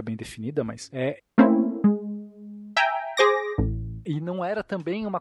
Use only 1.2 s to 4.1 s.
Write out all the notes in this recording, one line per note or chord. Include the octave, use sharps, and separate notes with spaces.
A3 A#3 C4 C#4 E4
G#3
E5 G5 G#5 A#5
G#4 C5 D6 A#6
A1 A2